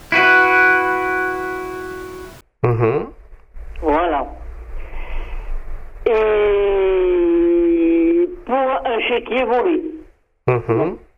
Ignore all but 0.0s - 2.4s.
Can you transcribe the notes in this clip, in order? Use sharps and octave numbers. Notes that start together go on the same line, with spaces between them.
E4 F#4 B4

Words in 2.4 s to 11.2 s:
Mhm. Voilà. Et pour un chéquier volé. Mhm.